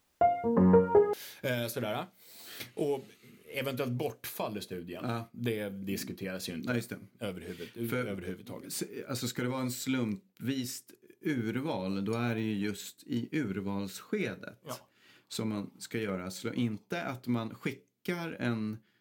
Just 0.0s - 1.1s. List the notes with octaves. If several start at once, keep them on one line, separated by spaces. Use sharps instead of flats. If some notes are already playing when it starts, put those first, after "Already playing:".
F5
A#3
F#2
A#4
G#4